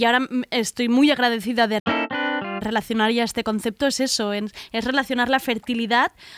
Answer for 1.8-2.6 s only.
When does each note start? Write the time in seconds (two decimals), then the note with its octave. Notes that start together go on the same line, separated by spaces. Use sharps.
1.87 A#3 C#4 D#4 E4 A4
2.11 C4 D4 B4
2.41 G3 F4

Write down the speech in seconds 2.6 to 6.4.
relacionar ya este concepto, es eso, es relacionar la fertilidad